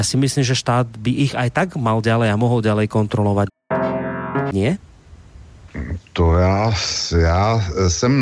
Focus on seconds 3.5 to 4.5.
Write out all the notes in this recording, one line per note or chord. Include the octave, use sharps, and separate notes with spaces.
G1 F2 C3
C#3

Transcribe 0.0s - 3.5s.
si myslím, že štát by ich aj tak mal ďalej a mohol ďalej kontrolovať,